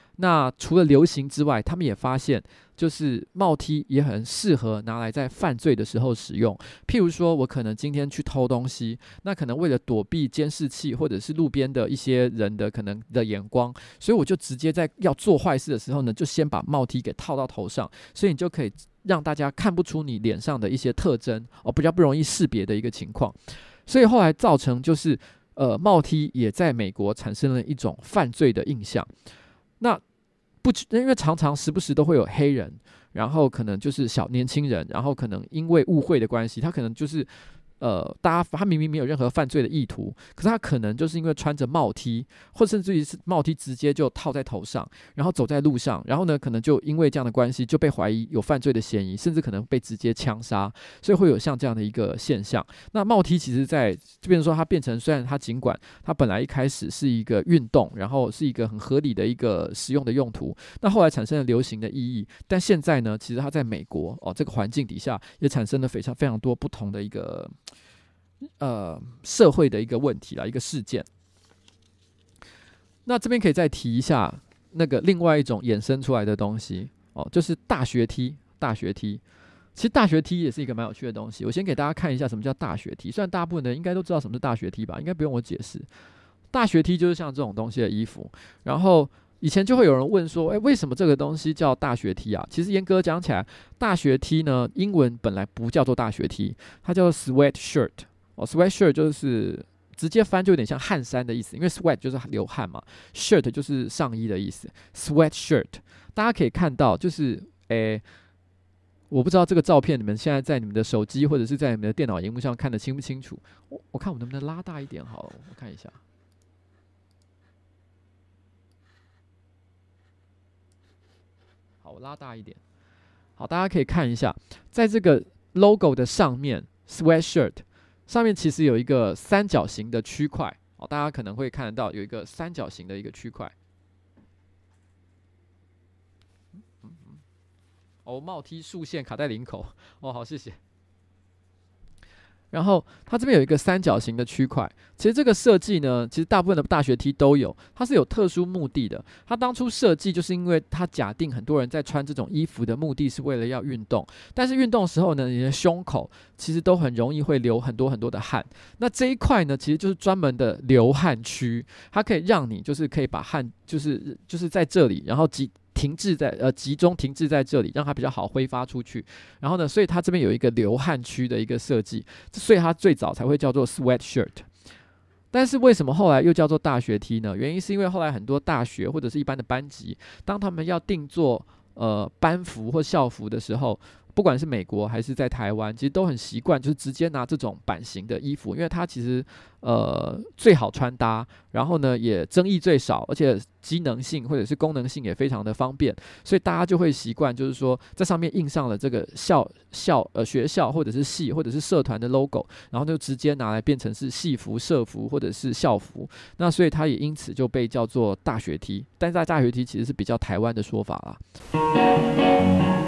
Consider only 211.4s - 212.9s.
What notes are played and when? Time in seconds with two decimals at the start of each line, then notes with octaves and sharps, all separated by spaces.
211.54 D#3
211.75 A#3 C#4 F#4
211.96 D#3
212.17 A#3 C#4 F#4
212.38 F#2
212.60 D#3 F#3